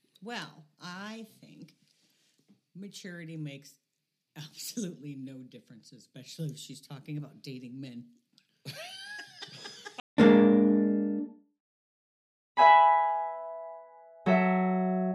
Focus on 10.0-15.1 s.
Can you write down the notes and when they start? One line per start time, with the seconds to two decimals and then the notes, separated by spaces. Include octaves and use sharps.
10.18 G#3 A#3 D4
12.57 B4 E5 G#5 B5
14.26 F#3 A4 E5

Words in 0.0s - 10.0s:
Well, I think maturity makes absolutely no difference, especially if she's talking about dating men.